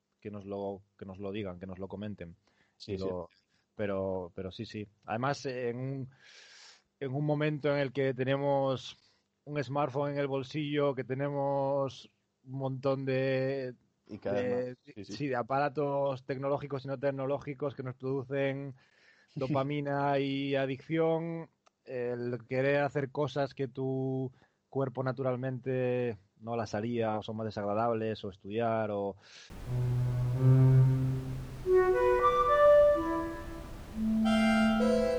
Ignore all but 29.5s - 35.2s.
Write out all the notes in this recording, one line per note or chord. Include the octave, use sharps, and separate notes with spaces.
B2
C3
F#4
B4
D6
D5
E4
A3
E5 F5 G5
E4 B4 C5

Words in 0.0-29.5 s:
que nos lo, que nos lo digan, que nos lo comenten. Sí, sí. Pero, pero sí, sí. Además, en un, en un momento en el que tenemos un smartphone en el bolsillo, que tenemos un montón de, Y cada de, vez más. Sí, sí. sí, de aparatos tecnológicos y no tecnológicos que nos producen dopamina y adicción, el querer hacer cosas que tu cuerpo naturalmente no las haría, o son más desagradables, o estudiar, o